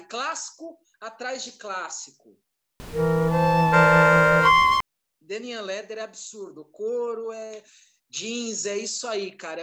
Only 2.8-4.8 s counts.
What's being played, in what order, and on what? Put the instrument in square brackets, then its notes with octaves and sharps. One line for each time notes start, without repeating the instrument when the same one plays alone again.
[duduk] E3 [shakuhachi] A#4
[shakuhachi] C5 [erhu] A5
[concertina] A#4 C5 [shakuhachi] D5
[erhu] C6 [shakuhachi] C#6